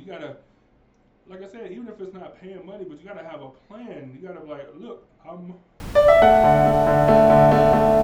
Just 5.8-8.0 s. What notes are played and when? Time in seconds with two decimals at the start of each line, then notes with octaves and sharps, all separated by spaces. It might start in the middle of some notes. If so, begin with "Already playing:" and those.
5.95 D5
6.08 E5
6.22 A3 F#5
6.43 D3
6.65 A3
6.87 D3
7.08 A3
7.30 D3
7.51 A3
7.73 A3